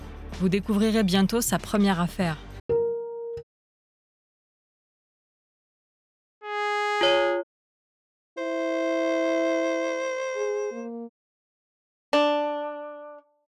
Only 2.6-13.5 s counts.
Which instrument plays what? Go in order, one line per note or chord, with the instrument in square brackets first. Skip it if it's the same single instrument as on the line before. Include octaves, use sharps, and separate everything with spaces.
[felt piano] A#4
[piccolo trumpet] G#4
[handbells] F4 C#5
[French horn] E4 [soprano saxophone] C5
[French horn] G#4
A#3
[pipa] D4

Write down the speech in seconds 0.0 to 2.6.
Vous découvrirez bientôt sa première affaire.